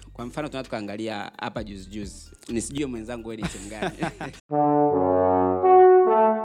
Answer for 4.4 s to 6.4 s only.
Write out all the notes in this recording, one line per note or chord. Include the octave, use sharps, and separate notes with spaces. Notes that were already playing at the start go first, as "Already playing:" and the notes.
D3
F#2
F#4
A3